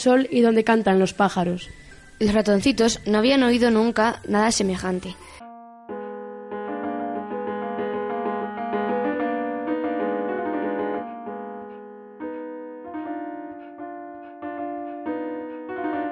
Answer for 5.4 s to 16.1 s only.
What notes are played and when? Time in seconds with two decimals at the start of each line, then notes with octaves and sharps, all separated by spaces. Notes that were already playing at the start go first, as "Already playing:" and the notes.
Already playing: A#3
5.89 G#3 B3
6.51 G#3 B3
6.67 A#3 D4
6.83 A#3 D4
7.00 A#3
7.15 G#3
7.31 G#3 B3
7.47 G#3
7.62 A#3
7.78 G#3 B3
7.93 G#3 B3
8.10 A#3
8.25 G#3
8.41 G#3
8.57 A#3
8.73 G#3 B3
8.89 G#3 B3
9.04 D4
9.12 B3
9.19 A#3 D4
9.67 B3 D#4
9.84 A#3 D4
9.99 G#3 B3
10.28 F#4
10.37 F4
10.45 D#4
10.53 D4
10.62 G#3 B3
10.79 G#3
10.94 A#3
11.26 G#3 B3
12.20 B3 D#4
12.84 F4
12.94 D#4
13.05 D4 F4
13.78 D4 F4
14.42 D4 F4
14.58 D4 F4
15.06 B3 D#4
15.69 F#4
15.76 F4
15.84 D#4
15.93 D4 F4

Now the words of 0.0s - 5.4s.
sol y donde cantan los pájaros. Los ratoncitos no habían oído nunca nada semejante.